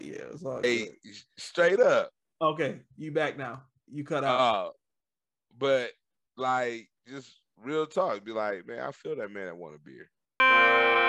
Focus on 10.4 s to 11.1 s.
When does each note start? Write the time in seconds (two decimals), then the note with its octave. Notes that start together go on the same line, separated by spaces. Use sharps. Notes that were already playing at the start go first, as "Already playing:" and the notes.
Already playing: C4
10.50 A#2
10.92 C4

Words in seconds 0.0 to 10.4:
Yeah, it was all Hey, good. straight up. Okay, you back now. You cut out. Uh, but like just real talk, be like, man, I feel that man that want a beer.